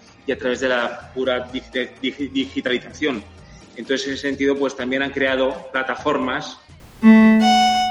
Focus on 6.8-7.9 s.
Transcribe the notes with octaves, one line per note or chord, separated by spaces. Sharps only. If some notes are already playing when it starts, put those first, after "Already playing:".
A3
F#5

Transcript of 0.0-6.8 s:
y a través de la pura digitalización. Entonces, en ese sentido, pues también han creado plataformas